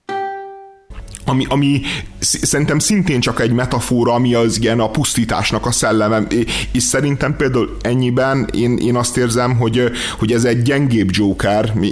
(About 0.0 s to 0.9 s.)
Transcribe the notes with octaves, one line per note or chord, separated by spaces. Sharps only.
G4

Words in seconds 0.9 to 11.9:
ami, ami szerintem szintén csak egy metafora, ami az igen a pusztításnak a szelleme, és szerintem például ennyiben én, én azt érzem, hogy, hogy ez egy gyengébb Joker,